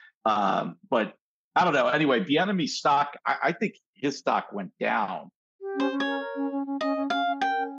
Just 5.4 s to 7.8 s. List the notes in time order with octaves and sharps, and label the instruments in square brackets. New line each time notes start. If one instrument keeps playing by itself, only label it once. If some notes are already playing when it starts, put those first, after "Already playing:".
[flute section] G4
C#4
[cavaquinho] C5
[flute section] C#4
[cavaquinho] C#5
[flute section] A#4
A#4
C#4
C#4
C#4
[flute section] C#4 [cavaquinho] D#5
[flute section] C#4
[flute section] C#4 [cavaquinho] F5
[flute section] C#4
[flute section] A#4 [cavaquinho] G5
[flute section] C#4